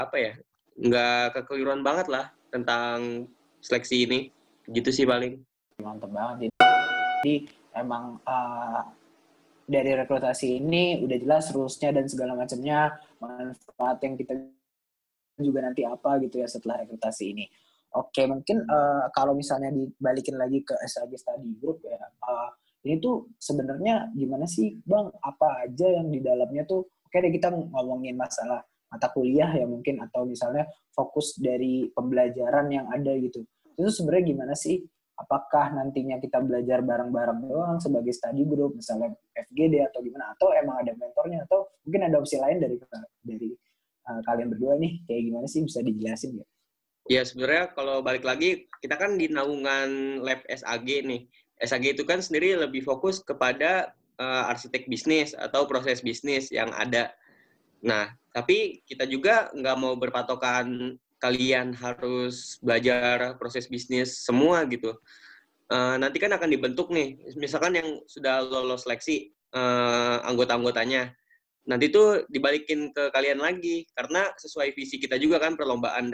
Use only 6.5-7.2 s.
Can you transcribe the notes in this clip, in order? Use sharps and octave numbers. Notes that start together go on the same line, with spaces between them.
F#5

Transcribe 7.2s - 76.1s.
Jadi emang uh, dari rekrutasi ini udah jelas rulesnya dan segala macamnya manfaat yang kita juga nanti apa gitu ya setelah rekrutasi ini. Oke mungkin uh, kalau misalnya dibalikin lagi ke SAG Study Group ya uh, ini tuh sebenarnya gimana sih bang apa aja yang di dalamnya tuh oke deh kita ngomongin masalah mata kuliah ya mungkin atau misalnya fokus dari pembelajaran yang ada gitu itu sebenarnya gimana sih? Apakah nantinya kita belajar bareng-bareng doang sebagai study group, misalnya FGD atau gimana? Atau emang ada mentornya? Atau mungkin ada opsi lain dari dari uh, kalian berdua nih? Kayak gimana sih? Bisa dijelasin ya? Ya sebenarnya kalau balik lagi, kita kan di naungan lab SAG nih. SAG itu kan sendiri lebih fokus kepada uh, arsitek bisnis atau proses bisnis yang ada. Nah, tapi kita juga nggak mau berpatokan kalian harus belajar proses bisnis semua gitu. Uh, nanti kan akan dibentuk nih, misalkan yang sudah lolos seleksi uh, anggota-anggotanya, nanti tuh dibalikin ke kalian lagi karena sesuai visi kita juga kan perlombaan